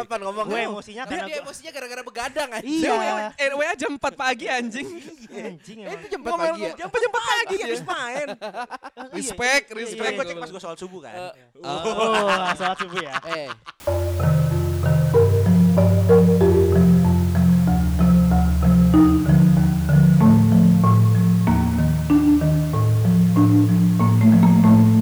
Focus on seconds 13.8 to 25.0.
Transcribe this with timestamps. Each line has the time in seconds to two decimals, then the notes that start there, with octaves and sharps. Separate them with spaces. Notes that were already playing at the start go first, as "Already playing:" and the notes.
13.87 F2 D5
14.20 C3 D#3
14.51 F2
14.83 C3 D#3
15.14 G2 A#4
15.46 F3
15.77 G2 D5
16.09 F3 A#4
16.41 F2 G4
16.72 C3 F3
17.04 F2
17.35 C3 F3
17.67 D2
17.99 C3 F3
18.31 D2
18.62 C3 F3
18.94 D#2 D#4
19.26 D3 F3
19.57 D#2
19.89 D3 F3
20.21 A2 A3
20.52 F3
20.84 A2
21.15 F3
21.47 D#2 A#3
21.79 D#3
22.10 D#2 D4
22.42 D#3
22.73 A2
23.05 F3
23.36 A2 D4
23.69 F3
23.99 A2 A#3
24.21 A3
24.32 F3
24.43 A#3
24.64 A2 A3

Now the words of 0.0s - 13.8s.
8 ngomong. Gue emosinya dia, karena dia gua- emosinya gara-gara begadang anjing. Iya, Eh, WA jam 4 pagi anjing. anjing Eh, emang. itu jam 4 pagi ya. Jam jam pagi habis main. Iya, Respect, iya, iya, respect. Iya. gue cek pas gue soal subuh kan. Oh, salat subuh ya. Eh,